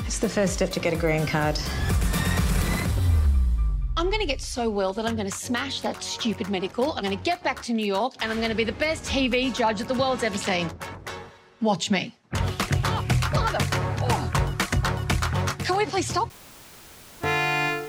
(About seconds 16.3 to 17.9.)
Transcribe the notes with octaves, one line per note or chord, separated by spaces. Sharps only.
D3 F4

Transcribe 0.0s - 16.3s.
It's the first step to get a green card. I'm going to get so well that I'm going to smash that stupid medical. I'm going to get back to New York and I'm going to be the best TV judge that the world's ever seen. Watch me. Can we please stop?